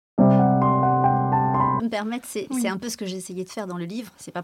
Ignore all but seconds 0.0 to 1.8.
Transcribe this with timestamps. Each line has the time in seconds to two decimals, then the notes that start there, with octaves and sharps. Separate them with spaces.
0.18 C3 G3 C4 E5
0.39 F#5
0.62 C6
0.83 F#5
1.04 G5
1.32 A5
1.54 C6
1.60 B5